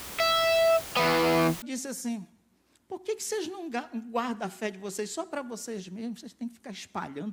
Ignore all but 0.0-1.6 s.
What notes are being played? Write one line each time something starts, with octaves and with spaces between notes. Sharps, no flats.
E5
E3 B3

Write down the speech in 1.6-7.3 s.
disse assim: por que, que vocês não guardam a fé de vocês só para vocês mesmos? Vocês têm que ficar espalhando